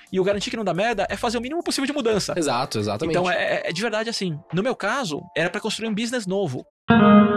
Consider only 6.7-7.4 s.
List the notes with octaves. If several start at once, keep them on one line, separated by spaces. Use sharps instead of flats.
A#3
G#3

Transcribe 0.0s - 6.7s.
E o garantir que não dá merda é fazer o mínimo possível de mudança. Exato, exatamente. Então é, é de verdade assim. No meu caso, era pra construir um business novo.